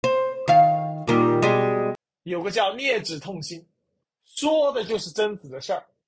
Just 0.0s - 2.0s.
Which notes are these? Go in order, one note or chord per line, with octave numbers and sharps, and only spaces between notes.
C5
D#3 F5
A#2 D#3 G3
B2 G3 G#3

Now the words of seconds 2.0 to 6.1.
有个叫啮指痛心，说的就是曾子的事儿。